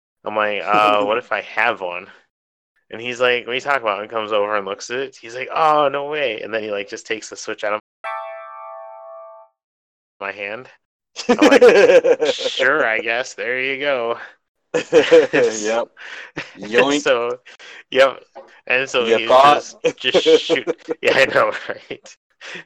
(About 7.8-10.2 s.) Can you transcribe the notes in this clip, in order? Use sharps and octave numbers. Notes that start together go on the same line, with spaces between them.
E5 G5 A5 C#6 D6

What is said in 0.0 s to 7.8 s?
I'm like, uh, what if I have one? And he's like, when you talk about it, and comes over and looks at it, he's like, "Oh no way!" And then he like just takes the switch out of